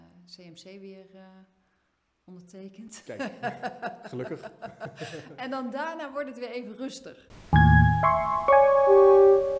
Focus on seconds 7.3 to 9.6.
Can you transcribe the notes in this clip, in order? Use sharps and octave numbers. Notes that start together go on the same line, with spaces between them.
D#2 A2 G#5 G#6
E5 C6 C#6
C#5 D5 G#5 C#6 D6
G4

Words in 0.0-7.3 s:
CMC weer eh, ondertekend. Kijk, gelukkig. En dan daarna wordt het weer even rustig.